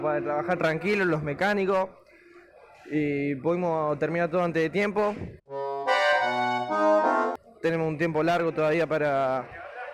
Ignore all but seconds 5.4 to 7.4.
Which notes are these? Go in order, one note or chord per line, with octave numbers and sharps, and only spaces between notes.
C#3
C5 D5 F#5 G5 A#5 B5
B2 F#5
G#3 D#4
A3 B3 C4 F4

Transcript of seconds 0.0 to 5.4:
para trabajar tranquilos, los mecánicos, y pudimos terminar todo antes de tiempo.